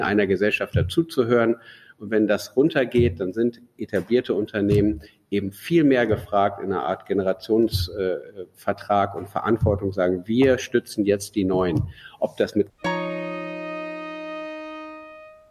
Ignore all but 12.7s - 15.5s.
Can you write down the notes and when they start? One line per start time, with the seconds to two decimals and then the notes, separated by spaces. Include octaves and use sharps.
12.84 F3 D#4 C#5 D#5 A#5